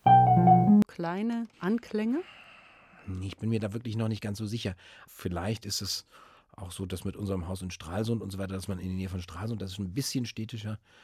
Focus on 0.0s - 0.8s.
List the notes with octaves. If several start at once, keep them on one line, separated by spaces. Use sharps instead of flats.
B1 G5
F#5
F3
F#5
G#3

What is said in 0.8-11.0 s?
kleine Anklänge? Ich bin mir da wirklich noch nicht ganz so sicher. Vielleicht ist es auch so, dass mit unserem Haus in Stralsund und so weiter, dass man in der Nähe von Stralsund, das ist ein bisschen städtischer.